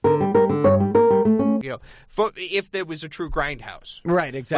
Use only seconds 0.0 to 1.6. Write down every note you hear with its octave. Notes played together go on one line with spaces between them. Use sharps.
D3 A#4
G3
G3 A#4
D3
G2 C#5
G3
A#3 A#4
G3
A3
C#4